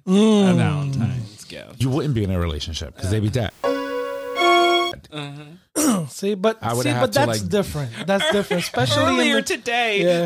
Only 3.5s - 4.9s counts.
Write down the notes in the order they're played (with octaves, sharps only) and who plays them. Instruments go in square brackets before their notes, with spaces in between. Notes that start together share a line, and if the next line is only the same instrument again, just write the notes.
[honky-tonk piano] C#4 B4 C#5
[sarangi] F4 [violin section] C#6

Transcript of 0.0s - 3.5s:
Mm. a Valentine's gift. You wouldn't be in a relationship because they'd be uh-huh.